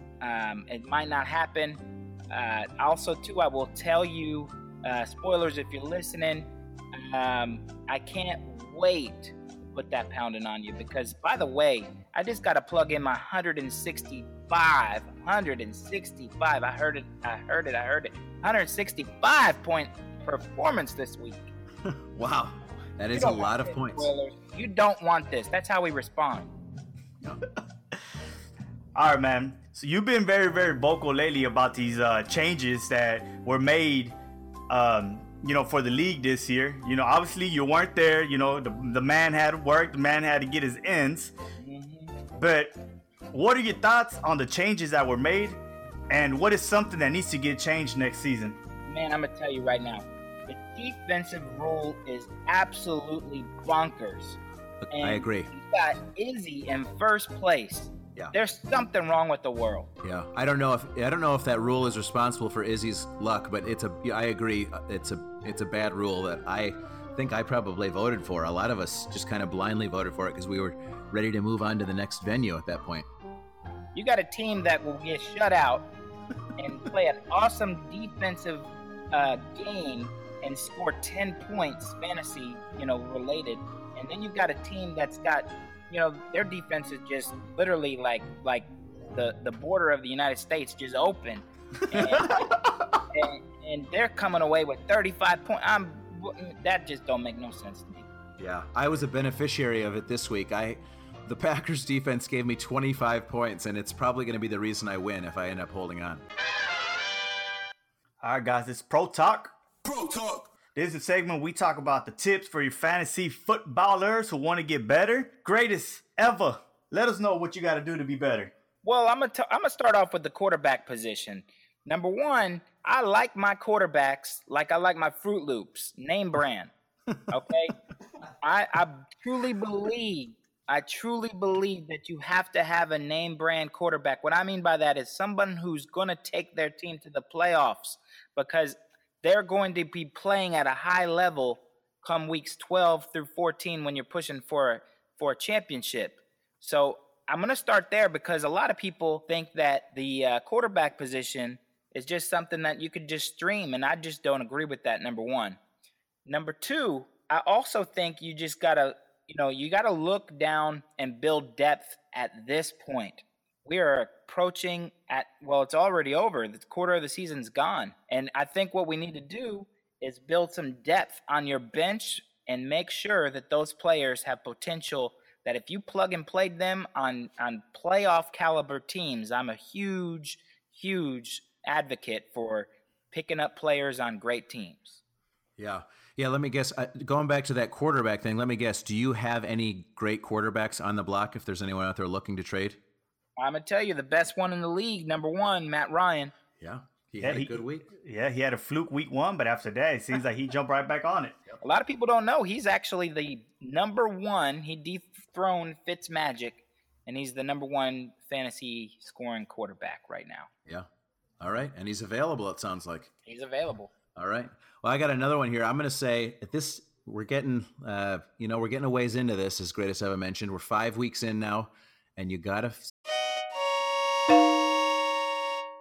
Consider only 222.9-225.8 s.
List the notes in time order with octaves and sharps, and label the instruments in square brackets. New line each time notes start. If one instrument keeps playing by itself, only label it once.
[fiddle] D#5 F#5
C#5 A#5
[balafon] D#4 B4 F5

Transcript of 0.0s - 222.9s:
um, it might not happen. Uh, also, too, I will tell you, uh, spoilers if you're listening. Um, I can't wait to put that pounding on you because, by the way, I just got to plug in my 165, 165. I heard it. I heard it. I heard it. 165 point performance this week. wow. That is a lot of points. Spoilers. You don't want this. That's how we respond. All right, man. So you've been very, very vocal lately about these uh, changes that were made, um, you know, for the league this year. You know, obviously you weren't there. You know, the, the man had work, the man had to get his ends. Mm-hmm. But what are your thoughts on the changes that were made, and what is something that needs to get changed next season? Man, I'm gonna tell you right now, the defensive rule is absolutely bonkers. And I agree. You got Izzy in first place. Yeah. There's something wrong with the world. Yeah. I don't know if I don't know if that rule is responsible for Izzy's luck, but it's a I agree it's a it's a bad rule that I think I probably voted for. A lot of us just kind of blindly voted for it because we were ready to move on to the next venue at that point. You got a team that will get shut out and play an awesome defensive uh, game and score 10 points fantasy, you know, related. And then you've got a team that's got, you know, their defense is just literally like like the the border of the United States just open. And, and, and they're coming away with 35 points. I'm that just don't make no sense to me. Yeah, I was a beneficiary of it this week. I the Packers defense gave me 25 points, and it's probably going to be the reason I win if I end up holding on. All right, guys, it's Pro Talk. Pro Talk. This is a segment we talk about the tips for your fantasy footballers who want to get better. Greatest ever. Let us know what you got to do to be better. Well, I'm gonna t- I'm gonna start off with the quarterback position. Number one, I like my quarterbacks like I like my Fruit Loops, name brand. Okay, I I truly believe I truly believe that you have to have a name brand quarterback. What I mean by that is someone who's going to take their team to the playoffs because they're going to be playing at a high level come weeks 12 through 14 when you're pushing for for a championship. So I'm going to start there because a lot of people think that the uh, quarterback position is just something that you could just stream, and I just don't agree with that. Number one. Number two, I also think you just got to you know, you got to look down and build depth at this point. We are approaching at, well, it's already over. The quarter of the season's gone. And I think what we need to do is build some depth on your bench and make sure that those players have potential that if you plug and play them on, on playoff caliber teams, I'm a huge, huge advocate for picking up players on great teams. Yeah. Yeah, let me guess. Uh, going back to that quarterback thing, let me guess. Do you have any great quarterbacks on the block if there's anyone out there looking to trade? I'm going to tell you the best one in the league, number one, Matt Ryan. Yeah. He yeah, had a good week. Yeah, he had a fluke week one, but after that, it seems like he jumped right back on it. A lot of people don't know he's actually the number one. He dethroned Fitz Magic, and he's the number one fantasy scoring quarterback right now. Yeah. All right. And he's available, it sounds like. He's available. All right. Well, I got another one here. I'm going to say at this, we're getting, uh, you know, we're getting a ways into this, As great as greatest ever mentioned. We're five weeks in now, and you got to